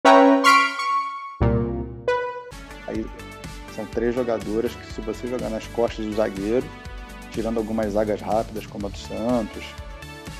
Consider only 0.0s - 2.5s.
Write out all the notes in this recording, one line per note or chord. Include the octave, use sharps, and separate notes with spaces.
C#4 B4 C#5 E5 G5 A#5
C6 C#6 F6 B6 D7
C#6
C2 A#2
B4